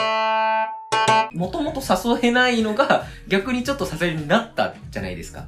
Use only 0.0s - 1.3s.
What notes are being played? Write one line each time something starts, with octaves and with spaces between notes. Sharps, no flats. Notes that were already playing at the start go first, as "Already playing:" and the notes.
Already playing: A3
A3
A3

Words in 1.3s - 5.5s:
もともと誘えないのが逆にちょっと誘えるになったじゃないですか。